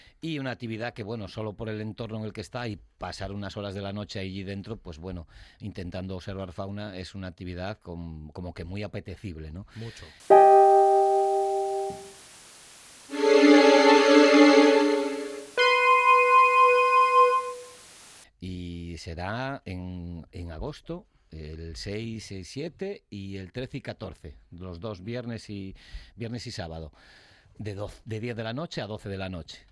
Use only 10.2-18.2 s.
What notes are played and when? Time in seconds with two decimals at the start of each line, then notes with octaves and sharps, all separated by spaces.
10.30 G4 D#5 G5 G#5
13.08 C#4 D4 G#4 A4 C7
15.58 B4 C6 D#7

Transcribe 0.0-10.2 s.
y una actividad que bueno solo por el entorno en el que está y pasar unas horas de la noche allí dentro pues bueno intentando observar fauna es una actividad com- como que muy apetecible no Mucho.